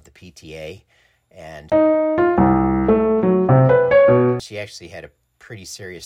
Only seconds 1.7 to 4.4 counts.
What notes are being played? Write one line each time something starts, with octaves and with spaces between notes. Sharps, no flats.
D#4
F4
C2
A3
F#3
C3
B4
C#5
B2